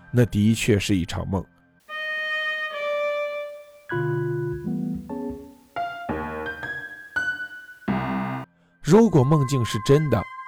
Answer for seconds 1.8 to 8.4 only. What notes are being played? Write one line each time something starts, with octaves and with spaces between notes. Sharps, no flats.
D#5
D5
B2 D3 F4 B5 F#6 G#6
E3 G3 A3 B3
B3 C#4 G#4 C#5 A5
F5
D#2
G6
G#6
F#6
C2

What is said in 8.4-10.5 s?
如果梦境是真的，